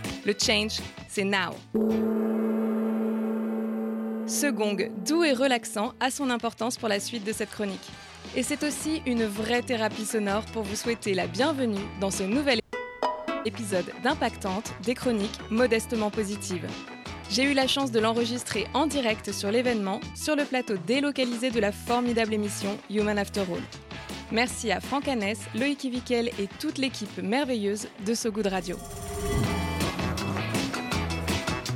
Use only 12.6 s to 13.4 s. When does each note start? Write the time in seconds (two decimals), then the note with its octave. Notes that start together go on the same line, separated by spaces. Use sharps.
12.73 B4
13.03 D#5 B5
13.28 C#4 E4